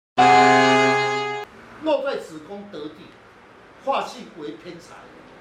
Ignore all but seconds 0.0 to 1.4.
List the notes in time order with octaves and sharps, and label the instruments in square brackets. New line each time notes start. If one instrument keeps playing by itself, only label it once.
[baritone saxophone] C3 [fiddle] G#4 [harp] F#5 E6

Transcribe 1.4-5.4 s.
落在子宫得地，化气为偏财，